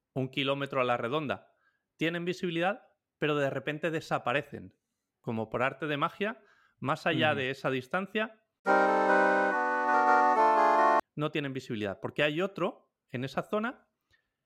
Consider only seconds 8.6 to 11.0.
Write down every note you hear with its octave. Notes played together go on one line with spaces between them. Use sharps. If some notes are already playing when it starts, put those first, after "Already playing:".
G3 C4 D#4 A#4
A4
B4
B3 D4 F#4
B4
A#4
A#4
A3 D4 F4 A4
G#4
F#4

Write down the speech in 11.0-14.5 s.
no tienen visibilidad. Porque hay otro en esa zona